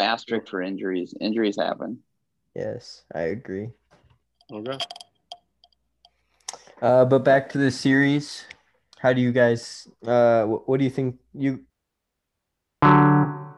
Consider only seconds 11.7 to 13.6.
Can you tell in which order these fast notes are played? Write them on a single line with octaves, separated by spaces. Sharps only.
D3 F#3 G4